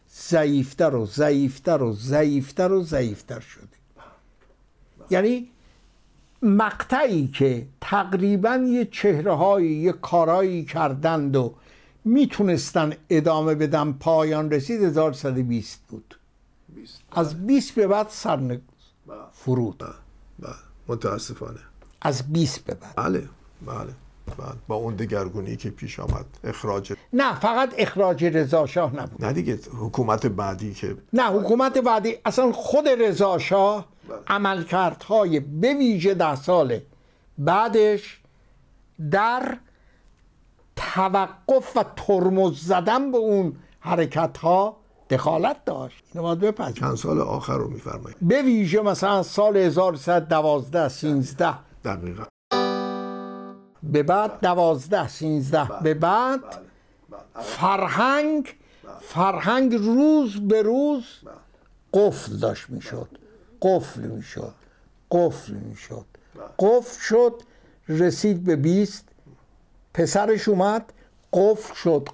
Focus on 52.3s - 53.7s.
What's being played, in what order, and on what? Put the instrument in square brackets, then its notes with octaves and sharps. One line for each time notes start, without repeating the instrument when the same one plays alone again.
[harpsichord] G3 B3 G4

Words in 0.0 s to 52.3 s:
ضعیفتر و ضعیفتر و ضعیفتر و ضعیفتر شده. یعنی مقطعی که تقریبا یه چهره هایی یه کارایی کردند و می‌تونستن ادامه بدن پایان رسید 1120 بود. از 20 به بعد سرنگ فرود. و متاسفانه. از 20 به بعد. بله بله. بله با اون دگرگونی که پیش آمد اخراج نه فقط اخراج رضا شاه نبود. نه دیگه حکومت بعدی که نه حکومت بعدی. اصلا خود رضا شاه عملکردهای به ویژه ده ساله بعدش در توقف و ترمز زدن به اون حرکت ها دخالت داشت. اینو باید بپذیریم. چند سال آخر رو میفرمایید. به ویژه مثلا سال 1112 13 دقیقا.